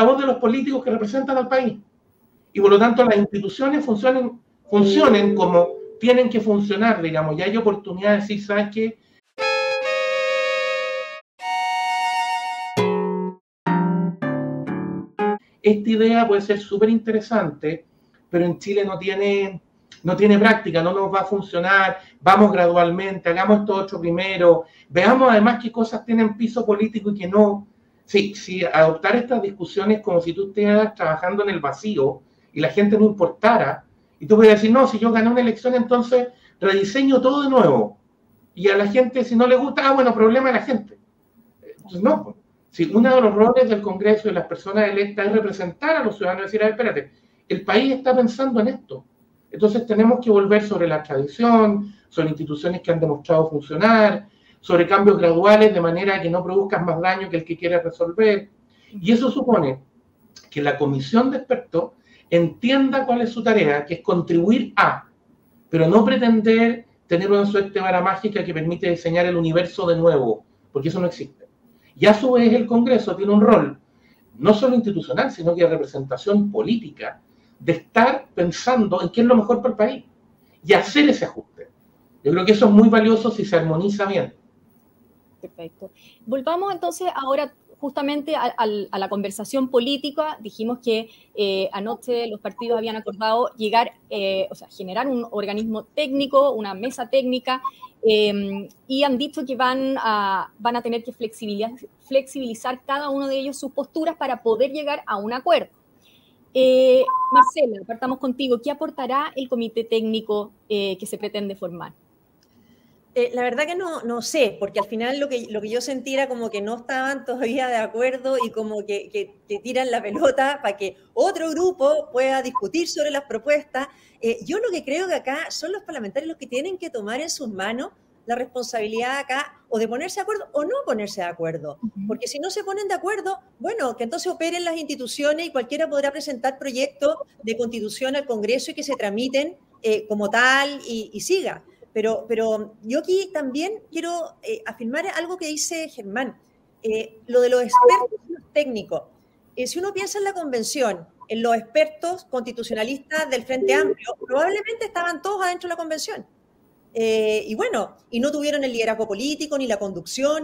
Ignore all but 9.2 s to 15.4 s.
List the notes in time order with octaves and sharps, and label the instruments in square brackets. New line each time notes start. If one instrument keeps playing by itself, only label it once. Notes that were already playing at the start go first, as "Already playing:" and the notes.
[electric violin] A4 G#5 [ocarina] C5
[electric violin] C#5 D#5
[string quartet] F#5 A#5
[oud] F#3 G#4 B4
[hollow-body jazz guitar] F3 G3 D4 A#5
D2 A2 C4 D5
F#2 A2 D3
G3 G#3 G#4